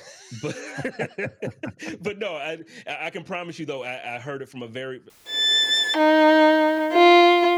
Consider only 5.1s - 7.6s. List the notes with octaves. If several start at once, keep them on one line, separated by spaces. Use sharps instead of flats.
A6
D#4
F4